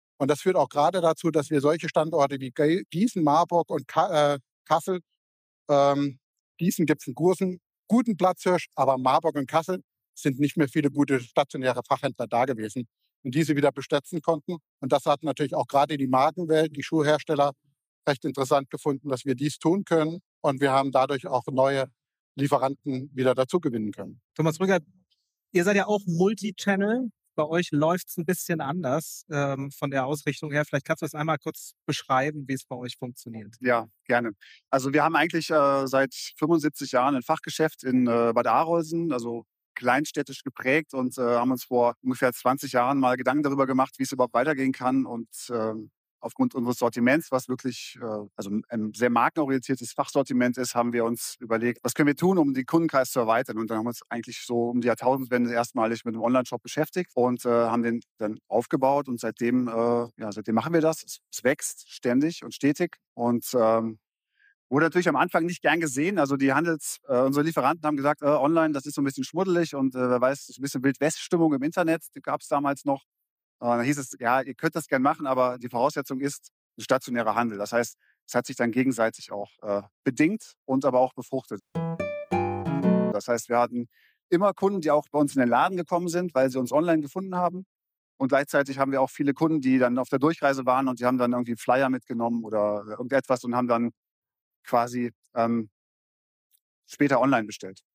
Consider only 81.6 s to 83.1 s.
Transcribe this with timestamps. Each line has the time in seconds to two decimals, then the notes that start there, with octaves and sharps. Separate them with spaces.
81.75 E3
82.00 D5
82.31 G2 F4 G5 G#5
82.65 C#3 E3
82.82 B2 F#3 A3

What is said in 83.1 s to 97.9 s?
Das heißt, wir hatten immer Kunden, die auch bei uns in den Laden gekommen sind, weil sie uns online gefunden haben. Und gleichzeitig haben wir auch viele Kunden, die dann auf der Durchreise waren und die haben dann irgendwie Flyer mitgenommen oder irgendetwas und haben dann quasi ähm, später online bestellt.